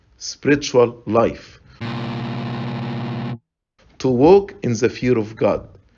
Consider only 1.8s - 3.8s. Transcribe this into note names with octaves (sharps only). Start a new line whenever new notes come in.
C2 A#2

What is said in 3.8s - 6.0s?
to walk in the fear of God.